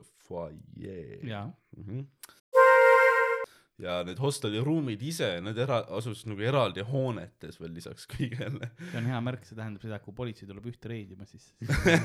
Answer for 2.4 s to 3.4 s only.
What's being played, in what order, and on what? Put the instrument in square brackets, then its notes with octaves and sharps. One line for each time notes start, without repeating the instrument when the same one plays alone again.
[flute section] A#4 C5